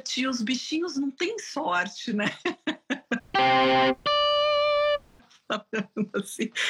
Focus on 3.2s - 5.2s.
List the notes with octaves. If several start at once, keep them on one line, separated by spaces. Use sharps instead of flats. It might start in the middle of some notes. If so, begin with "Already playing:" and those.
C4 G4
D5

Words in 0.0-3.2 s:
tia, os bichinhos não têm sorte, né?"